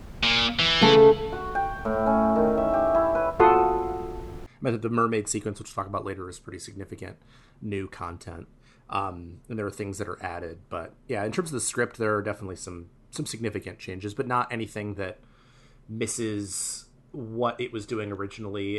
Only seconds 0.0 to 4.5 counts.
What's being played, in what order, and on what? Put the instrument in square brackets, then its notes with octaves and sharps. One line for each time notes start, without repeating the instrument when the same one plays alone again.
[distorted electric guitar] A#2
E3
[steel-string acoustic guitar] C#3 A3 A4
[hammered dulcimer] F#4
G5
A2
C#4
D#3
E5
G4
E4
B4
[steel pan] F4 F#4 A4 F#5 C6 D#6